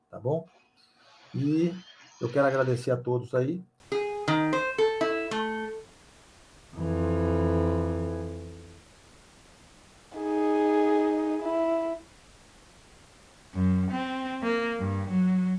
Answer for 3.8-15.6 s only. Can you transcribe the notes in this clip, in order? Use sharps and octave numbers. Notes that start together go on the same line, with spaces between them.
G#4
D#3
C5
A4
E4
A3
F2 E3
D#4 G#4
E4
F#2
C4
A#3
G2
F#3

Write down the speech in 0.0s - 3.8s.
tá bom? E eu quero agradecer a todos aí.